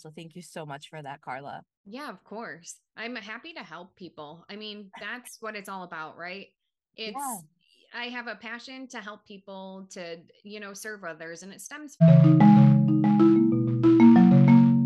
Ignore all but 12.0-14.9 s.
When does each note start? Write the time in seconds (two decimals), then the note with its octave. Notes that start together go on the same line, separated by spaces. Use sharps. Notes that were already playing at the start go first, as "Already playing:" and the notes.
Already playing: E3
12.08 C#3
12.24 D#4
12.40 G#3
12.56 C#3
12.72 C#3
12.88 D#4
13.04 G#3
13.20 E4
13.36 A#3
13.52 B2
13.68 B2
13.84 E4
14.00 A#3
14.16 F#3
14.31 C#3
14.48 A#3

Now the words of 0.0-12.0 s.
So thank you so much for that, Karla. Yeah, of course. I'm happy to help people. I mean, that's what it's all about, right? It's Yeah. I have a passion to help people to, you know, serve others and it stems